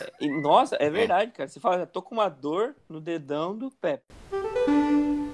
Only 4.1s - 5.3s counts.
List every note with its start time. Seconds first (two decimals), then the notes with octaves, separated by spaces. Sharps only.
4.32 G4
4.44 A4
4.56 B4
4.67 D4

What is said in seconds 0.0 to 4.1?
É, nossa, é verdade, cara. Você fala, tô com uma dor no dedão do pé.